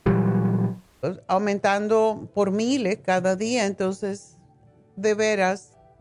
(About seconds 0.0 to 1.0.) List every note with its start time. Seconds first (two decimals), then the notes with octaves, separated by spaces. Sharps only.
0.06 A#2 E3 F#3 G3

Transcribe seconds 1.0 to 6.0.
aumentando por miles cada día, entonces, de veras,